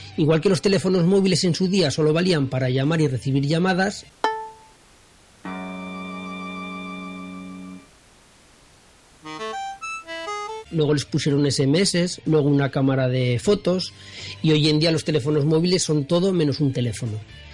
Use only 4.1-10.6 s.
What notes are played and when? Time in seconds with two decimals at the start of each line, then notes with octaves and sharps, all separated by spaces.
4.24 A4
5.45 F#2 G#3 D6
9.25 D#3
9.39 A3
9.53 G5
9.82 E6
10.05 E4
10.27 G#4
10.48 A4